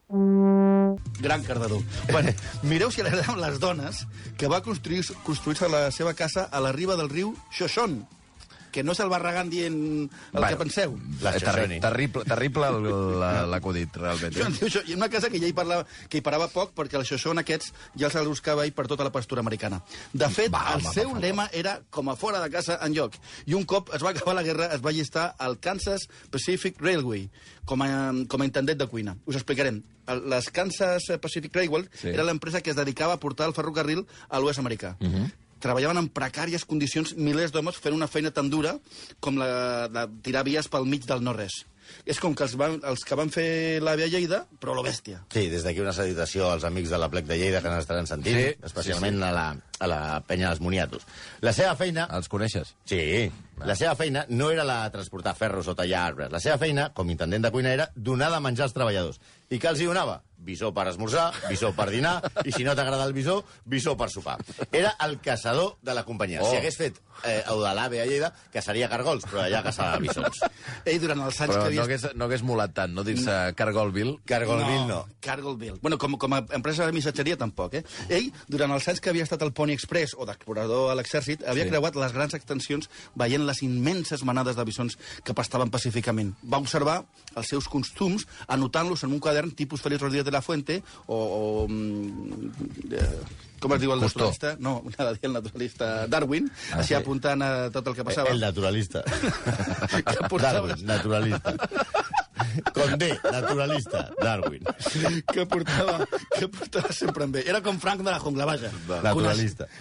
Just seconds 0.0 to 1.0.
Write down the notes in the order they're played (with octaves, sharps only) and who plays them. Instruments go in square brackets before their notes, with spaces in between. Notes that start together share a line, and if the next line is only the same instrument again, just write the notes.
[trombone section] G3